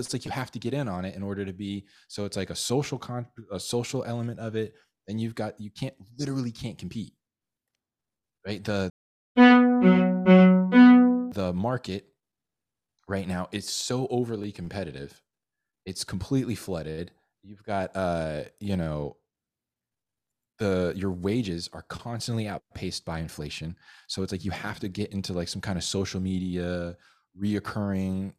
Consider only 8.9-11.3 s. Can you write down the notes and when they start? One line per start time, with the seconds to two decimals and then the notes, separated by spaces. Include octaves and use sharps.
9.37 B3
9.82 F#3
10.27 F#3
10.72 B3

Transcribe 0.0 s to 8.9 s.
it's like you have to get in on it in order to be. So it's like a social con a social element of it. Then you've got you can't literally can't compete, right? The